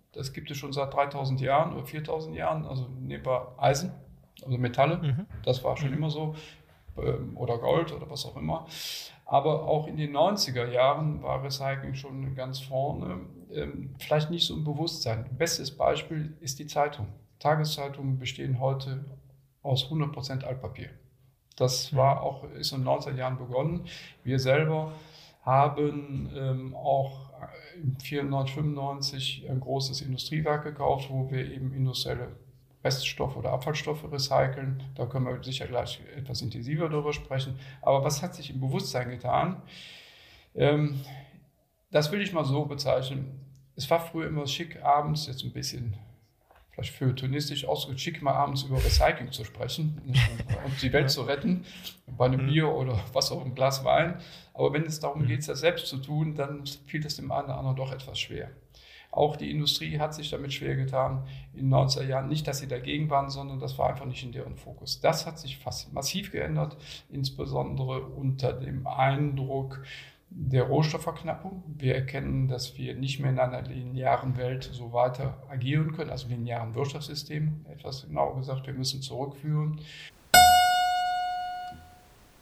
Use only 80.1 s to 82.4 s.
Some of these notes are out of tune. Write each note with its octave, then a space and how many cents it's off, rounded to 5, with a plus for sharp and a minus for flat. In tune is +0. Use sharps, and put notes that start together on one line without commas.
F#5 -40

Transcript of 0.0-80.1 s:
Das gibt es schon seit 3000 Jahren oder 4000 Jahren. Also nehmen wir Eisen, also Metalle. Mhm. Das war schon mhm. immer so. Ähm, oder Gold oder was auch immer. Aber auch in den 90er Jahren war Recycling schon ganz vorne. Ähm, vielleicht nicht so im Bewusstsein. Bestes Beispiel ist die Zeitung. Tageszeitungen bestehen heute aus 100% Altpapier. Das mhm. war auch, ist in den 90er Jahren begonnen. Wir selber haben ähm, auch im 94, 95 ein großes Industriewerk gekauft, wo wir eben industrielle Reststoffe oder Abfallstoffe recyceln. Da können wir sicher gleich etwas intensiver darüber sprechen. Aber was hat sich im Bewusstsein getan? Ähm, das will ich mal so bezeichnen. Es war früher immer schick, abends jetzt ein bisschen vielleicht feuilletonistisch ausgedrückt, schick mal abends über Recycling zu sprechen und die Welt zu retten, bei einem mhm. Bier oder was auch, ein Glas Wein. Aber wenn es darum mhm. geht, das selbst zu tun, dann fiel es dem einen oder anderen doch etwas schwer. Auch die Industrie hat sich damit schwer getan in den 90er Jahren. Nicht, dass sie dagegen waren, sondern das war einfach nicht in deren Fokus. Das hat sich fast massiv geändert, insbesondere unter dem Eindruck der Rohstoffverknappung. Wir erkennen, dass wir nicht mehr in einer linearen Welt so weiter agieren können, also linearen Wirtschaftssystem, etwas genauer gesagt, wir müssen zurückführen.